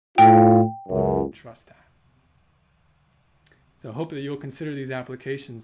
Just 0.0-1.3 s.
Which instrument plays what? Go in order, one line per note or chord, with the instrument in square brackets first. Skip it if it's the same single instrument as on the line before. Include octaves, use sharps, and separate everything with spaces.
[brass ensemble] A2 F4 [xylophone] G5
[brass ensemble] C#2 F#2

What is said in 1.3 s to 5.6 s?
trust that. So I hope that you'll consider these applications,